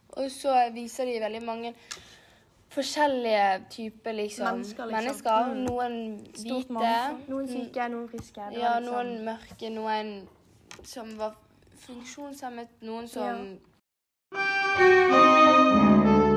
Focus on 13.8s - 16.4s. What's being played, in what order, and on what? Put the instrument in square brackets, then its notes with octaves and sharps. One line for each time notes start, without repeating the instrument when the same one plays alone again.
[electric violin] G4 G5
[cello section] F#4
[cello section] C4 D#4 [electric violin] D#5
[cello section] D2 G#3
[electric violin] A4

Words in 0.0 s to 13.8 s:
Og så viser de veldig mange forskjellige typer liksom, Mennesker, liksom. mennesker. Mm. Noen hvite. Noen syke, noen friske. ja, liksom- noen mørke, noen som var funksjonshemmet, noen som var